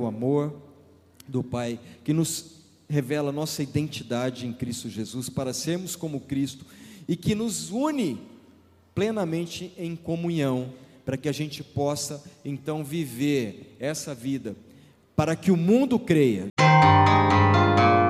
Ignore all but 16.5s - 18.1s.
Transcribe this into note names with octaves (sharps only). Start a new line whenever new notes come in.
D#3 C5
G2
G#3
G2
F4
A#2